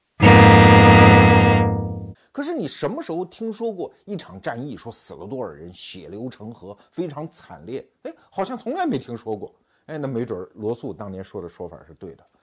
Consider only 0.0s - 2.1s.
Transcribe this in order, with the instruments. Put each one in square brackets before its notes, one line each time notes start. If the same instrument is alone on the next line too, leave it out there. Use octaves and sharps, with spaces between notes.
[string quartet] F2 G#2 A#3 B3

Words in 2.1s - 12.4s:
可是你什么时候听说过一场战役说死了多少人，血流成河，非常惨烈？哎，好像从来没听说过。哎，那没准罗素当年说的说法是对的。